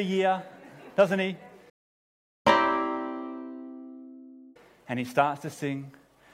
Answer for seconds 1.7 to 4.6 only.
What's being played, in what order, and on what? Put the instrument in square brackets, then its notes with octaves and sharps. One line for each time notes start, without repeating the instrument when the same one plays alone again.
[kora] C4 E4 G4 [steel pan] C#5 D5 A#5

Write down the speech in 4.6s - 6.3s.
And he starts to sing,